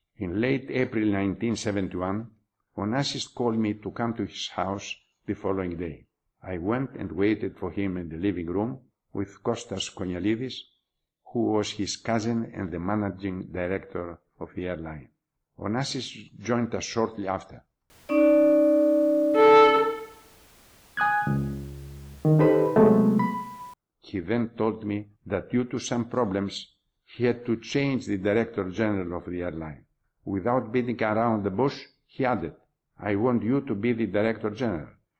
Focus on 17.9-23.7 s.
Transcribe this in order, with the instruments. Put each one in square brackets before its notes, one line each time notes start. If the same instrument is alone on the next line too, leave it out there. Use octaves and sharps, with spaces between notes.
[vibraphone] C#4 D#4 D5
[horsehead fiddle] A4
[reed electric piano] G#5 D#6 F#6 G#6
C#2
D#3
D#4 G4 A4 B4 C5 B5
C3 F#3 G#3 A3 B3
B5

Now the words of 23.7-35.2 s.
He then told me that due to some problems, he had to change the director general of the airline. Without beating around the bush, he added, I want you to be the director general.